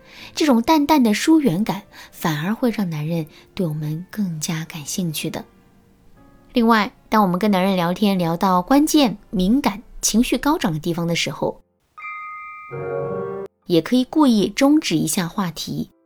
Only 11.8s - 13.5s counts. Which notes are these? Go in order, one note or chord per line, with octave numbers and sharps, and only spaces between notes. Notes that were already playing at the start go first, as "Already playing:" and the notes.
D#6 C7 D7
C#3 F#4 A#4
G3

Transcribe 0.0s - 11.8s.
这种淡淡的疏远感，反而会让男人对我们更加感兴趣的。另外，当我们跟男人聊天聊到关键、敏感、情绪高涨的地方的时候，